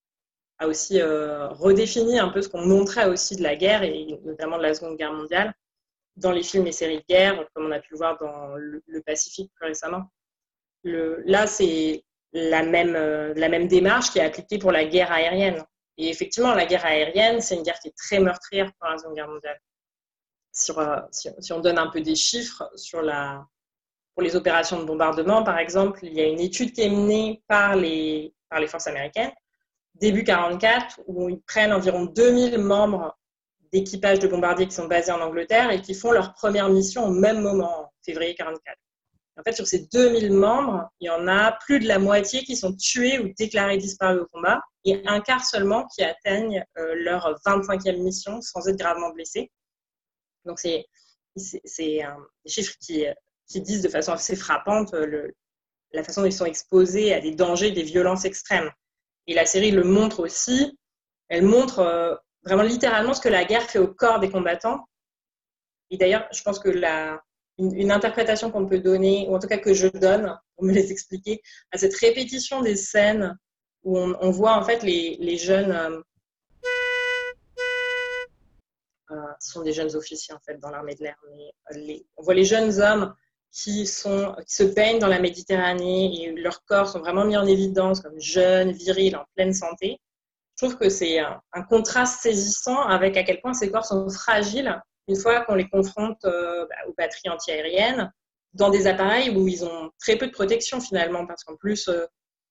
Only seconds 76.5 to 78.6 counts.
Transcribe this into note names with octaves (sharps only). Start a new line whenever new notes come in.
B4
B4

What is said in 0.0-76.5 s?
a aussi euh, redéfini un peu ce qu'on montrait aussi de la guerre et notamment de la Seconde Guerre mondiale dans les films et séries de guerre, comme on a pu le voir dans le, Pacifique plus récemment. Là, c'est la même, euh, la même démarche qui est appliquée pour la guerre aérienne. Et effectivement, la guerre aérienne, c'est une guerre qui est très meurtrière pour la Seconde Guerre mondiale. Euh, si, on donne un peu des chiffres sur pour les opérations de bombardement, par exemple, il y a une étude qui est menée par les forces américaines début 44, où ils prennent environ 2000 membres d'équipage de bombardiers qui sont basés en Angleterre et qui font leur première mission au même moment, en février 44. En fait, sur ces 2000 membres, il y en a plus de la moitié qui sont tués ou déclarés disparus au combat et un quart seulement qui atteignent euh, leur 25e mission sans être gravement blessés. Donc, c'est des chiffres qui, qui, disent de façon assez frappante la façon dont ils sont exposés à des dangers, des violences extrêmes. Et la série le montre aussi. Elle montre euh, vraiment littéralement ce que la guerre fait au corps des combattants. Et d'ailleurs, je pense que la, une, interprétation qu'on peut donner, ou en tout cas que je donne, pour me les expliquer, à cette répétition des scènes où on, voit en fait les, jeunes, euh,